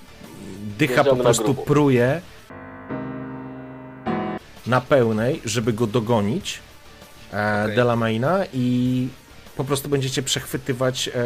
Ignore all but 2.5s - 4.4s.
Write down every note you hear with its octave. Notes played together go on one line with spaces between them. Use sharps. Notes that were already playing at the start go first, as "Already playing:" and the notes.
Already playing: G1 F2
C#2 C3 D#3
A#1 G#2 E3 F#4